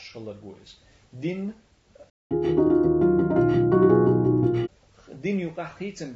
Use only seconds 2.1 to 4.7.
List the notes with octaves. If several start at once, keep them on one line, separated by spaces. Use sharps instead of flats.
D#2 F4 G#4
D#2 F4 G#4
D#4 F#4
D#2 F4
D#2 F4
F#3 F4
D#2 F4
D#4
B1 F4
B1 F4
F#3 D#4 F#4
F#4
B2 F4 G#4
B2 D#4 F#4
B1 D#4 F#4
A#2 F4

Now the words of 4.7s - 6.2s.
din yuqa khitsen